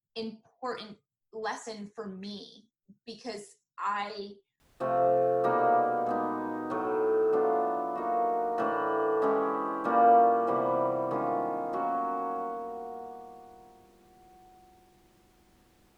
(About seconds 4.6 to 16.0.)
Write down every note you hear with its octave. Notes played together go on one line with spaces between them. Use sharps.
C3 F3 A3
B2 G3 A#3 D#4
G#3 B3 D#4
A2 F#3 A3
F#3 B3 D4 F4
A#3 D#4 F#4
A2 E3 A3 D4
G#3 C#4 E4 G4
A#2 G3 A#3 C#4
C3 E3 G3 B3
D#3 G#3 C#4 F4
F#3 A#3 C#4 F#4